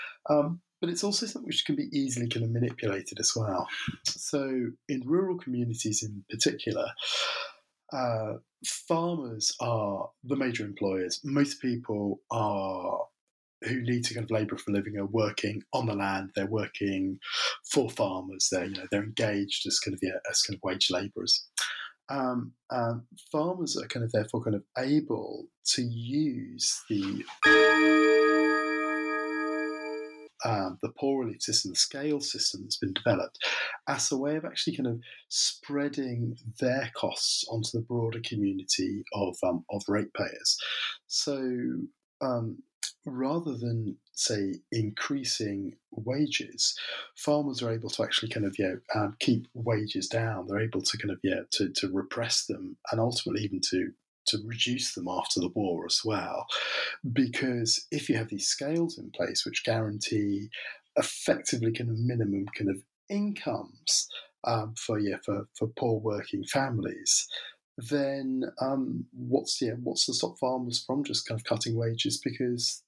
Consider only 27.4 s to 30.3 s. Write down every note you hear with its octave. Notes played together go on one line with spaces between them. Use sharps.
D#4 A4 D#6 G#6 A#6 D7